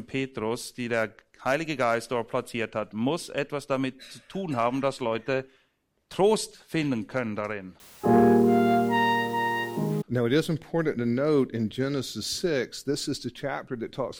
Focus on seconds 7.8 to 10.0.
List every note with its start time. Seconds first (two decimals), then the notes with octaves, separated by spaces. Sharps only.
8.03 A#2 G3 A#3 F4 G#4 G#5
8.47 F5
8.91 A#5
9.33 A#5
9.76 D#3 G#3 D#4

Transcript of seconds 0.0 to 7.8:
Petrus, die der Heilige Geist dort platziert hat, muss etwas damit zu tun haben, dass Leute Trost finden können darin.